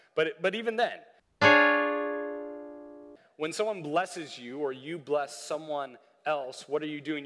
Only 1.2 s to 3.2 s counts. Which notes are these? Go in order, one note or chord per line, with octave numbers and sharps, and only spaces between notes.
D4 F4 G#4 C#5